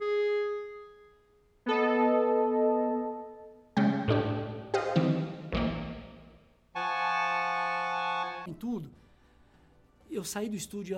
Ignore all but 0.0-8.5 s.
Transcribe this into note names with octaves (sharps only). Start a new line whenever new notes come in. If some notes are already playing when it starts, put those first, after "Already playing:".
G#4
B3 A4 D#5
C#3 G3 G#3 G5
A2 A3 D4 G4
G4 C5 D#5 F5
D#3 E3 C4
A#1 E3 A#3
F3 F#5 G#5 A5 C#6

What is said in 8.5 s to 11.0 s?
em tudo? Eu saí do estúdio